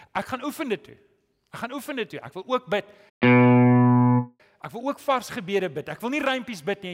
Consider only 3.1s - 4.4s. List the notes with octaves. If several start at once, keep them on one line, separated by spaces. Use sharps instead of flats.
B2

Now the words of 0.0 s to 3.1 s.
ek gaan oefen dit toe. Ek gaan oefen dit toe. Ek wil ook bid.